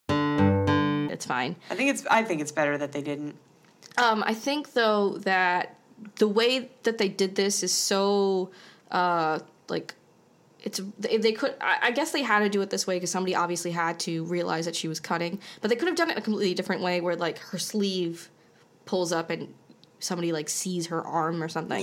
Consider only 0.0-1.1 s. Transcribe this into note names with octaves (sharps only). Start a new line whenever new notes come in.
D3
G2
D3